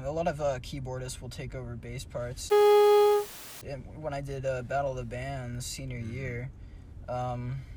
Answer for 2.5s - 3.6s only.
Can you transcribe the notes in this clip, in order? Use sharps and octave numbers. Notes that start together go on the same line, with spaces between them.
G#4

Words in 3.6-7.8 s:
And when I did uh, Battle of the Bands senior year, um,